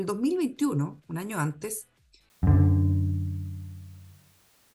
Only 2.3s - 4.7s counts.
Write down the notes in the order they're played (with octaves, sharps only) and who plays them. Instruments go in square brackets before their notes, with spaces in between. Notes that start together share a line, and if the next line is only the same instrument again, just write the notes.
[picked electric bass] F#2 D3